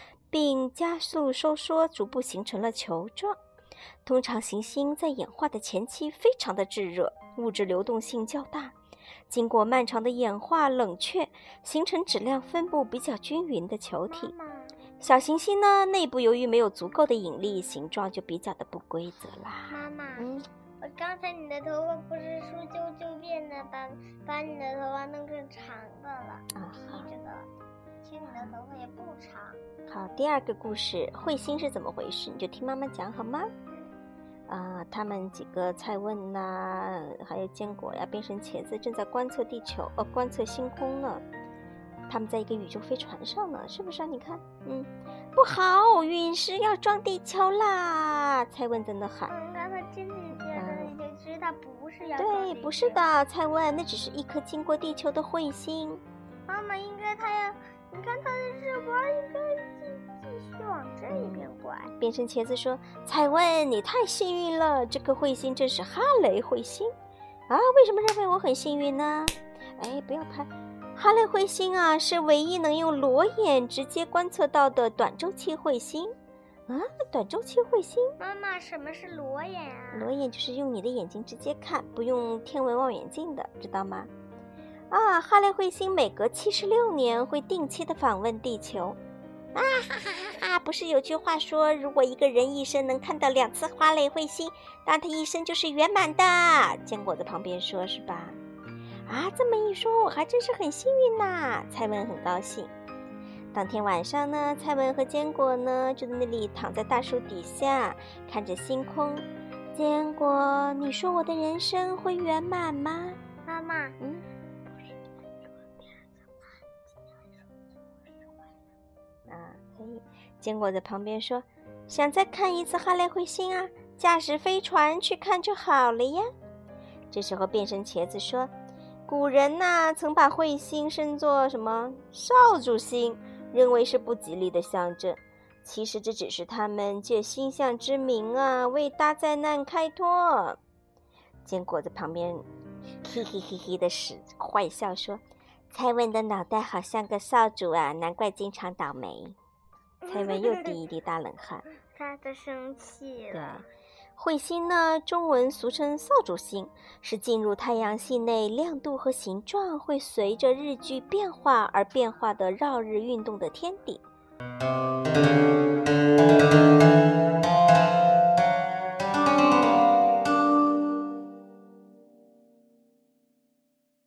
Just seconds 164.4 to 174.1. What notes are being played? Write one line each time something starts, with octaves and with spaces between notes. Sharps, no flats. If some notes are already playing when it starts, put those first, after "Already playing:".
Already playing: B2
C3
D#3
D3
C#3
D3
E3
D#3
D3
D#3
E3
F3
E3
F3
F#3
G3
D4
C#4
C4
B3
A#3
D4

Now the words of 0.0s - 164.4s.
并加速收缩，逐步形成了球状。通常，行星在演化的前期非常的炙热，物质流动性较大。经过漫长的演化冷却，形成质量分布比较均匀的球体。小行星呢，内部由于没有足够的引力，形状就比较的不规则啦。妈妈，嗯，我刚才你的头发不是梳就就变的，把把你的头发弄成长的了。啊，好。这个，其实你的头发也不长。好，第二个故事，彗星是怎么回事？你就听妈妈讲好吗？啊，他们几个蔡问呐，还有坚果呀，变成茄子，正在观测地球，呃，观测星空呢。他们在一个宇宙飞船上呢，是不是啊？你看，嗯，不好，陨石要撞地球啦！蔡问在那喊。嗯，刚才真的觉得，其实它不是要对，不是的，蔡问，那只是一颗经过地球的彗星。妈妈，应该它要，你看它的翅膀应该。继继续往这一边拐。变身茄子说：“蔡问，你太幸运了，这颗彗星正是哈雷彗星啊！为什么认为我很幸运呢？哎，不要拍，哈雷彗星啊，是唯一能用裸眼直接观测到的短周期彗星啊！短周期彗星。妈妈，什么是裸眼啊？裸眼就是用你的眼睛直接看，不用天文望远镜的，知道吗？啊，哈雷彗星每隔七十六年会定期的访问地球。”啊哈哈哈哈！不是有句话说，如果一个人一生能看到两次花蕾彗星，那他一生就是圆满的。坚果在旁边说：“是吧？”啊，这么一说，我还真是很幸运呐！蔡文很高兴。当天晚上呢，蔡文和坚果呢就在那里躺在大树底下，看着星空。坚果，你说我的人生会圆满吗？妈妈，嗯。坚果在旁边说：“想再看一次哈雷彗星啊？驾驶飞船去看就好了呀。”这时候，变身茄子说：“古人呐，曾把彗星称作什么少主星，认为是不吉利的象征。其实这只是他们借星象之名啊，为大灾难开脱。”坚果在旁边嘿嘿嘿嘿的使坏笑说：“蔡文的脑袋好像个扫帚啊，难怪经常倒霉。”蔡文又 滴一滴大冷汗。他的生气了。彗星呢，中文俗称扫帚星，是进入太阳系内亮度和形状会随着日距变化而变化的绕日运动的天体。